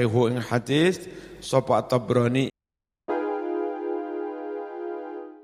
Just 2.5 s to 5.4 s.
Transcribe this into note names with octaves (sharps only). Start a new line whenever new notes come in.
D#4 F4 G#4 B4 F5 G5